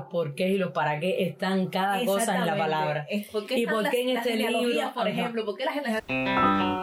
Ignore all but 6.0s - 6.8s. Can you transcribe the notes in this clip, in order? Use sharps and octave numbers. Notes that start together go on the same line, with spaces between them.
C3
G3
E6
G2 D#6
F#3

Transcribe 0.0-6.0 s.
porqués y los para qué están cada cosa en la palabra. y por qué en este libro, por ejemplo, por qué las,